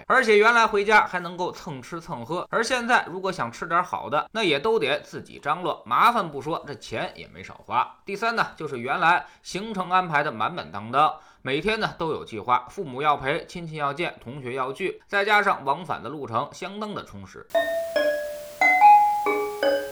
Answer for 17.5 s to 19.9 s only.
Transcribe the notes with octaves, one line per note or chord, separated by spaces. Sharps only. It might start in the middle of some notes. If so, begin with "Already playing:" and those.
E5
D5
F#5
G#5
G#4
C#5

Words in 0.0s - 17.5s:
而且原来回家还能够蹭吃蹭喝，而现在如果想吃点好的，那也都得自己张罗，麻烦不说，这钱也没少花。第三呢，就是原来行程安排的满满当当。每天呢都有计划，父母要陪，亲戚要见，同学要聚，再加上往返的路程，相当的充实。